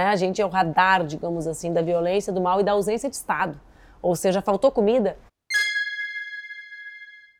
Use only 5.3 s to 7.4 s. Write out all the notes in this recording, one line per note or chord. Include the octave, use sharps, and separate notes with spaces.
G#6 C7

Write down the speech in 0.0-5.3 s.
A gente é o radar, digamos assim, da violência, do mal e da ausência de Estado. Ou seja, faltou comida.